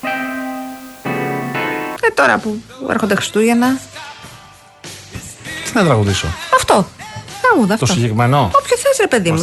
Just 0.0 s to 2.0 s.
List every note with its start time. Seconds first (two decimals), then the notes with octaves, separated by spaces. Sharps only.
0.03 C4 D#5 E5 G5
1.05 C#3 F3 G3 A3 B3 F#4
1.54 C4 D#4 F4 F#4 A4 B4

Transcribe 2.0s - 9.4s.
Ε, τώρα που έρχονται Χριστούγεννα. Τι να τραγουδήσω. Αυτό. Τραγούδα αυτό. Το συγκεκριμένο. Όποιο θες, ρε παιδί μου.